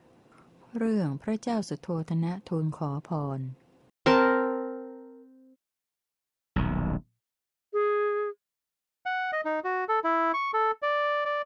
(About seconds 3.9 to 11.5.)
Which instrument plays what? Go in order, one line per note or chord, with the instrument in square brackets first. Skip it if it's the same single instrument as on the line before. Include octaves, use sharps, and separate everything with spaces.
[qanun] C4 A#4 A5
[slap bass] D#1 B1
[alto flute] G#4
[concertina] F#5
D#5
D#4
F#4
A4
E4
C#6
A4
D5
D5